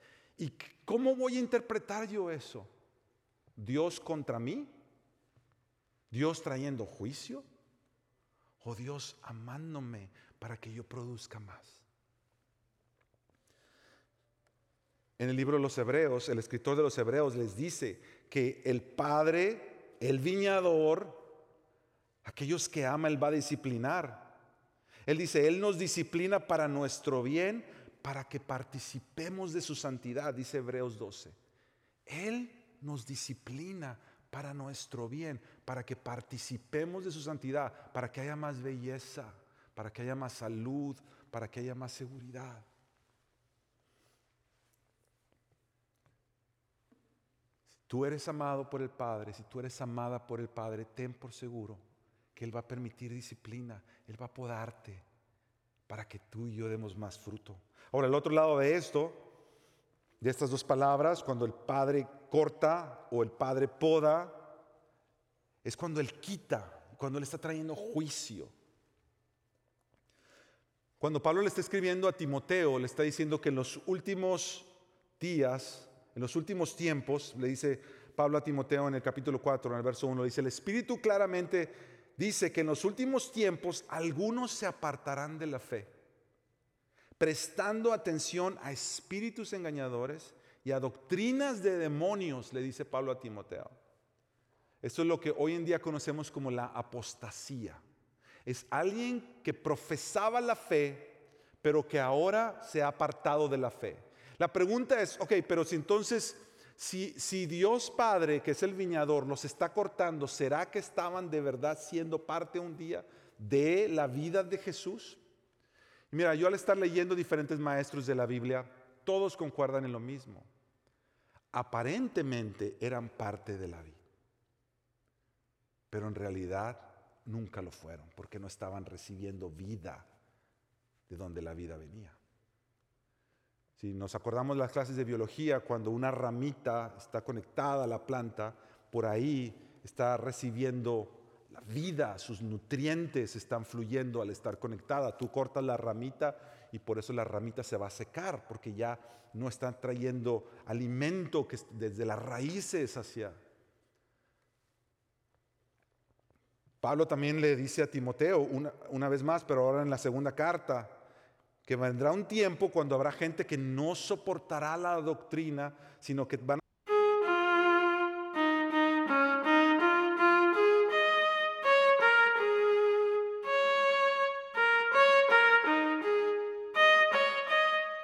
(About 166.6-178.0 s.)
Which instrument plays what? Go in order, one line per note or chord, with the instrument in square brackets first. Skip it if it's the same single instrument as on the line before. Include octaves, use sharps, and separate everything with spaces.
[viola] G#4
F4
D#4
D#4
C#4
D#4
F4
F4
G#4
D#5
C#5
A#4
G#4
C#5
A#4
C#5
A#4
D#4
G#4
D#5
C#5
D#5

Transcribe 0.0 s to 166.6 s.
¿Y cómo voy a interpretar yo eso? ¿Dios contra mí? ¿Dios trayendo juicio? ¿O Dios amándome para que yo produzca más? En el libro de los Hebreos, el escritor de los Hebreos les dice que el Padre, el viñador, Aquellos que ama Él va a disciplinar. Él dice, Él nos disciplina para nuestro bien, para que participemos de su santidad, dice Hebreos 12. Él nos disciplina para nuestro bien, para que participemos de su santidad, para que haya más belleza, para que haya más salud, para que haya más seguridad. Si tú eres amado por el Padre, si tú eres amada por el Padre, ten por seguro Él va a permitir disciplina, Él va a podarte para que tú y yo demos más fruto. Ahora, el otro lado de esto, de estas dos palabras, cuando el Padre corta o el Padre poda, es cuando Él quita, cuando Él está trayendo juicio. Cuando Pablo le está escribiendo a Timoteo, le está diciendo que en los últimos días, en los últimos tiempos, le dice Pablo a Timoteo en el capítulo 4, en el verso 1, dice, el Espíritu claramente dice que en los últimos tiempos algunos se apartarán de la fe. prestando atención a espíritus engañadores y a doctrinas de demonios, le dice Pablo a Timoteo. Esto es lo que hoy en día conocemos como la apostasía. Es alguien que profesaba la fe, pero que ahora se ha apartado de la fe. La pregunta es, ok, pero si entonces, si, Dios Padre, que es el viñador, los está cortando, ¿será que estaban de verdad siendo parte un día de la vida de Jesús? mira, yo al estar leyendo diferentes maestros de la Biblia, todos concuerdan en lo mismo. Aparentemente eran parte de la vida, pero en realidad nunca lo fueron, porque no estaban recibiendo vida de donde la vida venía. Si nos acordamos las clases de biología, cuando una ramita está conectada a la planta, por ahí está recibiendo la vida, sus nutrientes están fluyendo al estar conectada. Tú cortas la ramita y por eso la ramita se va a secar, porque ya no están trayendo alimento que desde las raíces hacia. Pablo también le dice a Timoteo, una, una vez más, pero ahora en la segunda carta, que vendrá un tiempo cuando habrá gente que no soportará la doctrina, sino que van